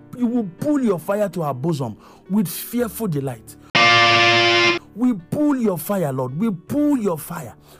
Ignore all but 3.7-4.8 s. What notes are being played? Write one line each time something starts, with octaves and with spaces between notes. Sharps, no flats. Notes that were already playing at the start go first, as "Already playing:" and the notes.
F4 D5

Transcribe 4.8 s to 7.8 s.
We pull your fire, Lord. We pull your fire.